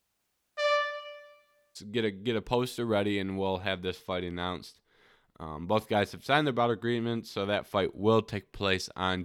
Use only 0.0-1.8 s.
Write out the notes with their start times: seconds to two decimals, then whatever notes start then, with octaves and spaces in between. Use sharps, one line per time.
0.58 D5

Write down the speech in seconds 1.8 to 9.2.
get a get a poster ready, and we'll have this fight announced. Um, both guys have signed their bout agreement, so that fight will take place on